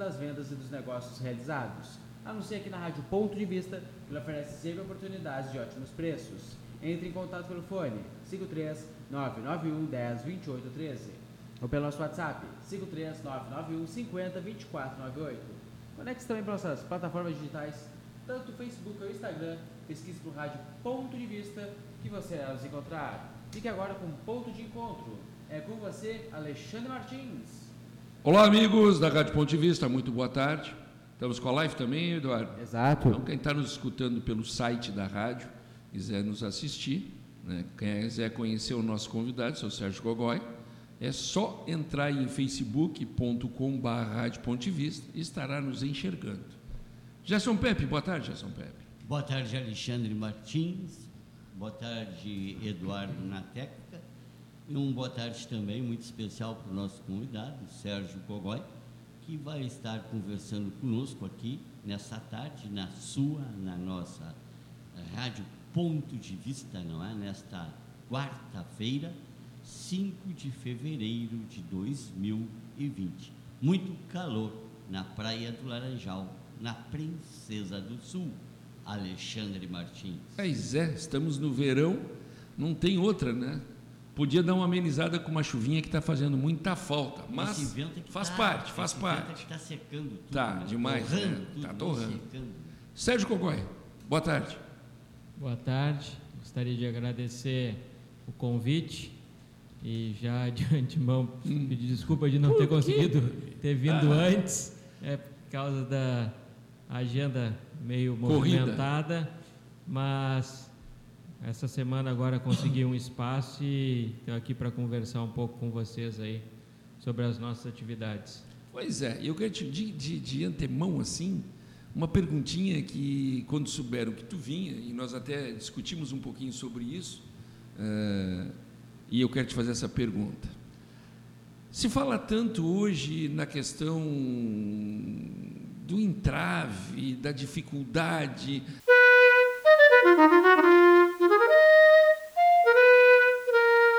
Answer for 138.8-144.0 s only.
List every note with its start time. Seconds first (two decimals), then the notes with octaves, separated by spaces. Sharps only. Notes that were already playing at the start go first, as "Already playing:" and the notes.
138.88 B4
139.65 D#5
139.78 D5
139.91 B4
140.04 F4
140.17 D#4
140.30 F4
140.42 F#4
140.57 D#4
140.62 F4
141.19 F4
141.29 G#4
141.39 A#4
141.48 D#5
142.36 F5
142.65 A#4
142.74 B4
143.47 B4
143.52 A#4